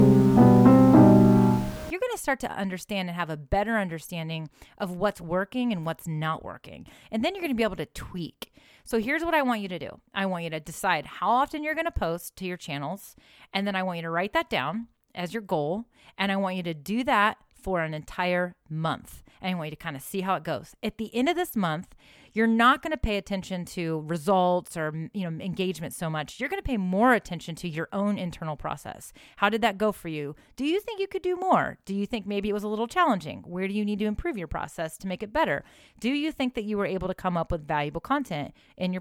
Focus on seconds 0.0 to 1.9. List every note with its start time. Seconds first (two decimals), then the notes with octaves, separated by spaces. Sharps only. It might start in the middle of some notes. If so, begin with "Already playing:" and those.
Already playing: C3 G3 G#3
0.36 B2 G3 B3
0.65 C4
0.93 B2 G3 D#4